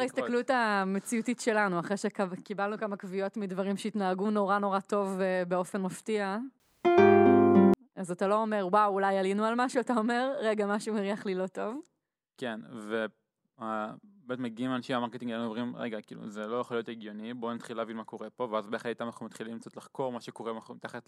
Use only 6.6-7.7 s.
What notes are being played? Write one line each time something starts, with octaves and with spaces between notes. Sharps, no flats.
F4
G#2 G4
C4
G3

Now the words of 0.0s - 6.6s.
ההסתכלות המציאותית שלנו, אחרי שקיבלנו כמה קביעות מדברים שהתנהגו נורא נורא טוב אה, באופן מפתיע,